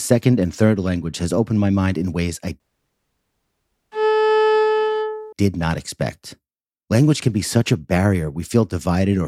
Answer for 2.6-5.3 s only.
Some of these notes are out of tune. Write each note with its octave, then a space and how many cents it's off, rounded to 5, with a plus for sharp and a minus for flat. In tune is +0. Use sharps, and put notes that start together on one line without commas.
A4 -30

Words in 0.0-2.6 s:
second and third language has opened my mind in ways I